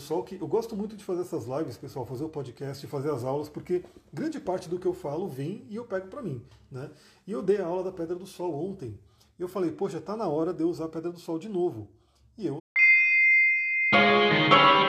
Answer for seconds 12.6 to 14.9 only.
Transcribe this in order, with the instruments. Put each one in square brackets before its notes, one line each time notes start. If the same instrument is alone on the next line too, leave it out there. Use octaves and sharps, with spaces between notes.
[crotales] C7 D#7
[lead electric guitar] G#3 [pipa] F4 C#5
[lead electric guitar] D#3
[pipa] C#4 C#5 C#6 [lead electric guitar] G4 B5 [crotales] E6 F7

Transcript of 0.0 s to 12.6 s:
Sol, que eu gosto muito de fazer essas lives, pessoal, fazer o podcast, fazer as aulas, porque grande parte do que eu falo vem e eu pego para mim. Né? E eu dei a aula da Pedra do Sol ontem. E eu falei, poxa, está na hora de eu usar a Pedra do Sol de novo. E eu